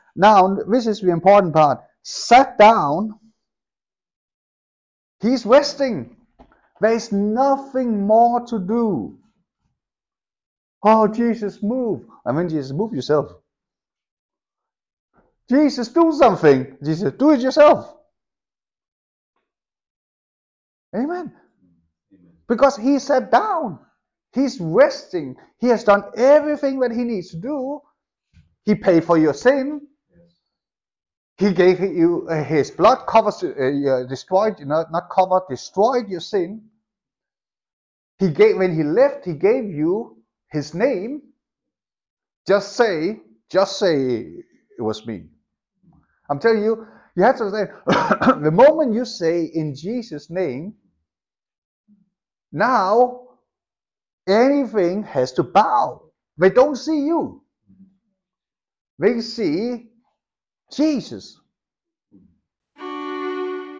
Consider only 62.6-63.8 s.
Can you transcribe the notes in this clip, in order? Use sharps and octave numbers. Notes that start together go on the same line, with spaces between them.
D4 F#4